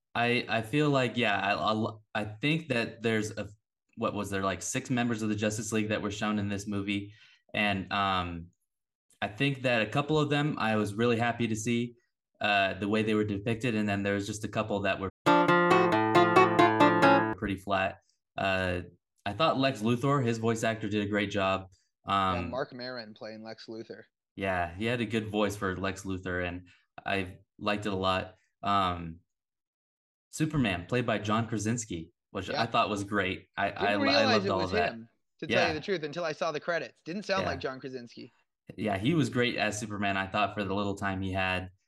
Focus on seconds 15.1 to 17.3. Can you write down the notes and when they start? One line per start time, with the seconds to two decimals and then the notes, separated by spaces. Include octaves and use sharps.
15.26 F3 D4
15.48 F3
15.70 A2 F#4
15.92 A2
16.15 F3 F4
16.36 A2 F#4
16.59 A2 F4
16.80 F3 D4
17.02 A2 C#4